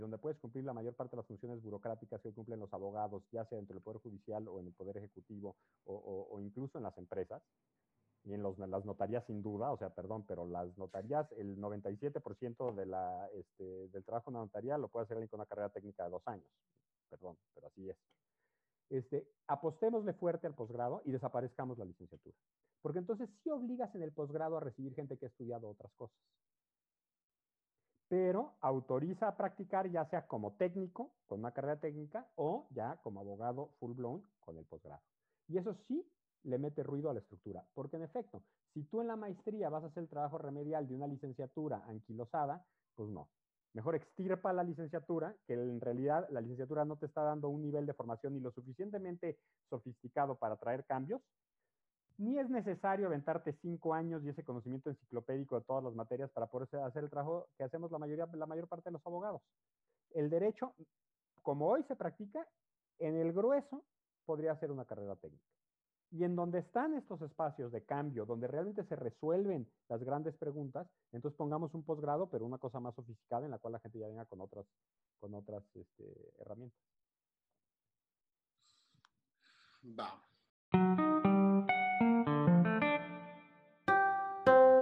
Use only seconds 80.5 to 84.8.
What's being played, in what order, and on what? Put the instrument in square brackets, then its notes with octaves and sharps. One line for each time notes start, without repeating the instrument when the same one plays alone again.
[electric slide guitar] F#3
D#4
G3
F#5
A#3
D3
F3
A3
D4
[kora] G4
C4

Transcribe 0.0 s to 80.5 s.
donde puedes cumplir la mayor parte de las funciones burocráticas que cumplen los abogados, ya sea dentro del Poder Judicial o en el Poder Ejecutivo o, incluso en las empresas y en las notarías sin duda, o sea, perdón, pero las notarías, el 97% de la, este, del trabajo en la notaría lo puede hacer alguien con una carrera técnica de dos años. Perdón, pero así es. Este, apostémosle fuerte al posgrado y desaparezcamos la licenciatura. Porque entonces sí obligas en el posgrado a recibir gente que ha estudiado otras cosas. Pero autoriza a practicar ya sea como técnico, con una carrera técnica, o ya como abogado full blown con el posgrado. Y eso sí le mete ruido a la estructura. Porque en efecto, si tú en la maestría vas a hacer el trabajo remedial de una licenciatura anquilosada, pues no. Mejor extirpa la licenciatura, que en realidad la licenciatura no te está dando un nivel de formación ni lo suficientemente sofisticado para traer cambios, ni es necesario aventarte cinco años y ese conocimiento enciclopédico de todas las materias para poder hacer el trabajo que hacemos la, mayoría, la mayor parte de los abogados. El derecho, como hoy se practica, en el grueso podría ser una carrera técnica. Y en donde están estos espacios de cambio, donde realmente se resuelven las grandes preguntas, entonces pongamos un posgrado, pero una cosa más sofisticada en la cual la gente ya venga con otras, con otras este, herramientas. Va.